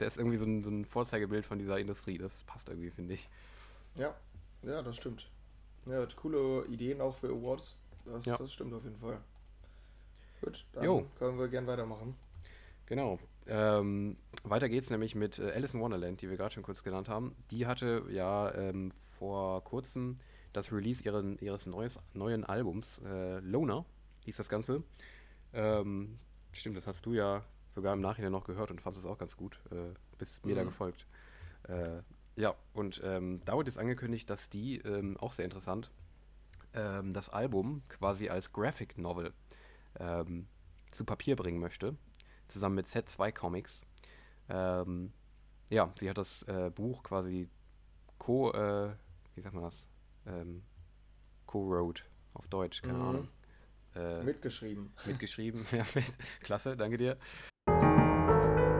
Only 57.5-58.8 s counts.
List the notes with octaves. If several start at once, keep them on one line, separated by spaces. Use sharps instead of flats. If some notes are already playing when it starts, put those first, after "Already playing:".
E1 G#4
D#3
D#3
E1
G#1 A4
G#1
B4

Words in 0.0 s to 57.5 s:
Der ist irgendwie so ein, so ein Vorzeigebild von dieser Industrie. Das passt irgendwie, finde ich. Ja, ja, das stimmt. Ja, hat coole Ideen auch für Awards. Das, Ja. das stimmt auf jeden Fall. Gut, dann Jo. können wir gern weitermachen. Genau. Ähm, weiter geht's nämlich mit äh, Alice in Wonderland, die wir gerade schon kurz genannt haben. Die hatte ja ähm, vor kurzem das Release ihren, ihres neues, neuen Albums, äh, Loner, hieß das Ganze. Ähm, stimmt, das hast du ja sogar im Nachhinein noch gehört und fandest es auch ganz gut. Äh, bist mir da Mhm. gefolgt. Äh, ja, und ähm, da wurde jetzt angekündigt, dass die, ähm, auch sehr interessant, ähm, das Album quasi als Graphic Novel ähm, zu Papier bringen möchte, zusammen mit Z2 Comics. Ähm, ja, sie hat das äh, Buch quasi co, äh, wie sagt man das? Ähm, co-wrote auf Deutsch, keine Mhm. Ahnung. Äh, Mitgeschrieben. mitgeschrieben. ja, klasse, danke dir.